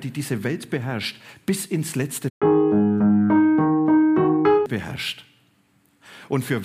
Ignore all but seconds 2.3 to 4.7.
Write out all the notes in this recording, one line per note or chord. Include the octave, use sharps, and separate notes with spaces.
D#3 G#4
G#2
G#2
D#4
D#3
D#4
D#3 F#4
G#4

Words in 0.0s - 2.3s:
die diese Welt beherrscht, bis ins Letzte